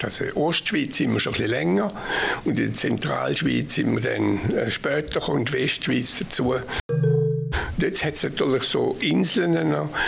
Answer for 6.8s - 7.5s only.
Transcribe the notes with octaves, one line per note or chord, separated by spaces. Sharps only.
C3 D#3 A#4
A4